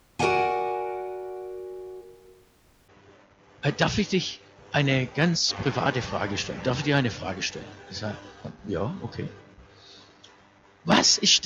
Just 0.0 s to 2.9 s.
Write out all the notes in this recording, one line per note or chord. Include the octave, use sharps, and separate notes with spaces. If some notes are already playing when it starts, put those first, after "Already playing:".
F#4 A#4 C#5 D5 F#5 G#5